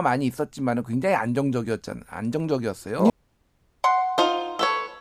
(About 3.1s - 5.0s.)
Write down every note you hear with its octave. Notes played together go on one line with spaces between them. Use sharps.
F#5 C6
D#4 F4 C5
A4 B4 C#5